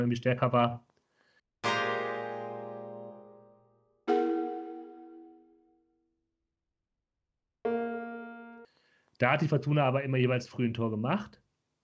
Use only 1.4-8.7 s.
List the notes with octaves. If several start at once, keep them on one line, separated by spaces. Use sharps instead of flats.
A#2 G#3 G4 C5 G#5 A#5
B3 E4 G#4 A#4 F#5 G5
A#3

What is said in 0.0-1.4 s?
irgendwie stärker war.